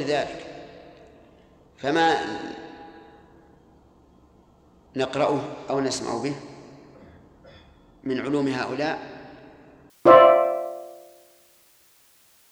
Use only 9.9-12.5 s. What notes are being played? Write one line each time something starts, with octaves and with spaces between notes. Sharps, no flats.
F4 C5 D5 E5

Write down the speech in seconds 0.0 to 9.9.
ذلك. فما نقرأه أو نسمع به من علوم هؤلاء؟